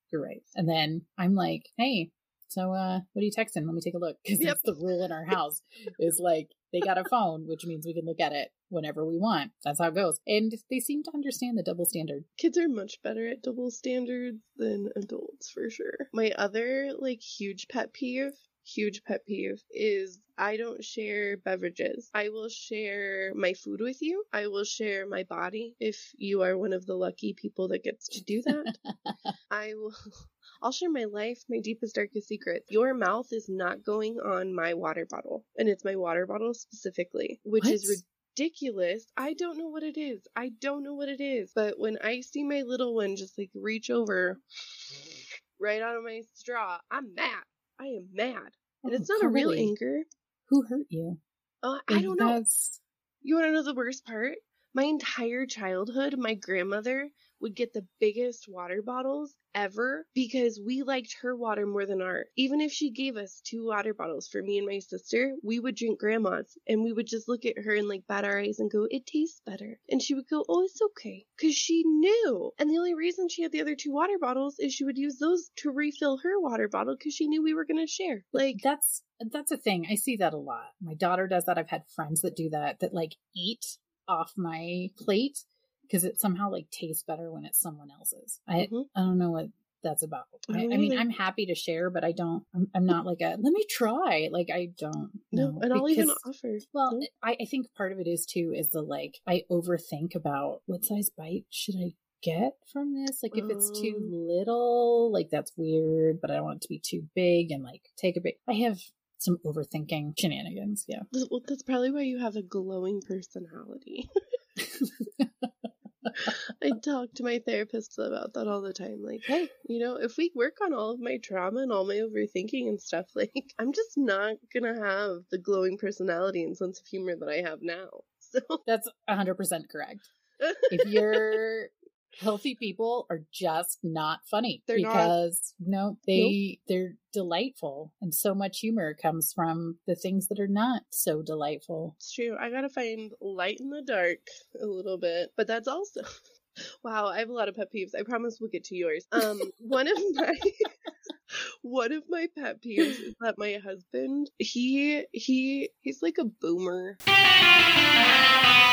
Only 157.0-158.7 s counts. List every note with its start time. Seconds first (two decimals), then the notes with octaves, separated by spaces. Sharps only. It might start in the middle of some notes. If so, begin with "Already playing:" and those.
157.09 G4
157.26 F#4
157.43 F4
157.60 E4
157.77 D4
157.96 A#3
158.03 B3
158.10 C4
158.44 B3